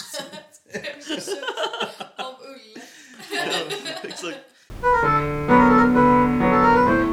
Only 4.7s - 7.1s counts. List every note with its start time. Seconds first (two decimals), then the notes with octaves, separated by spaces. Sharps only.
4.83 B4
4.93 A#4
5.03 D3 A4
5.48 F#3 B3 B4
5.58 A#4
5.69 A4
5.77 A#4
5.94 D3 B4
6.40 F#3 B3
6.51 A4
6.63 A#4
6.74 B4
6.86 A2 C5